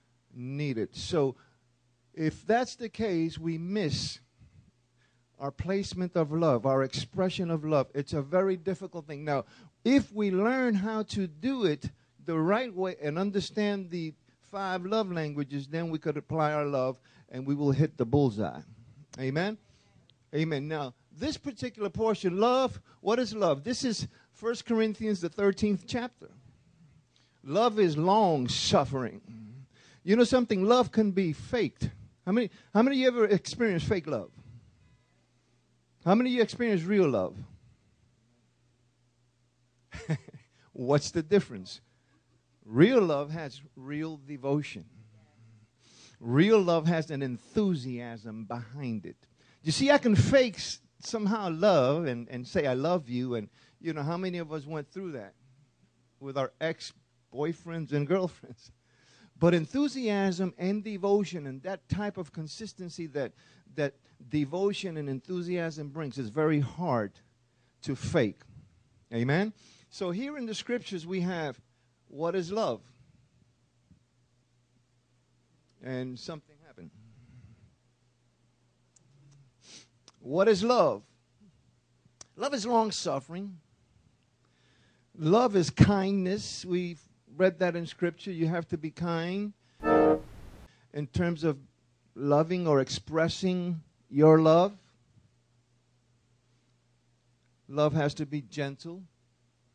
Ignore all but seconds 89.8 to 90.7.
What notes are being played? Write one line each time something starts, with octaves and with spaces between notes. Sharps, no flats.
G#2 D#3 F#3 A#3 D#4 A4 A5